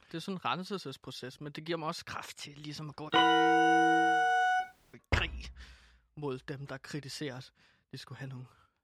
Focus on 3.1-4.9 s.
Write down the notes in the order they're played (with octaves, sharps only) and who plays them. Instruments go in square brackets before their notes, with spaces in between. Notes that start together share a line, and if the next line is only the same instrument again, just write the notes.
[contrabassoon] E3 [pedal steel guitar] A#4 B5 [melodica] F#5